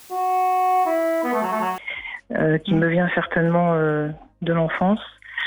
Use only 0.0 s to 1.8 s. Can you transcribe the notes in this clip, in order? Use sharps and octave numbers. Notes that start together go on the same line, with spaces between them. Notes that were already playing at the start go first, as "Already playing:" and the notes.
F#4
E4
B3
A3
F#3
A3
F#3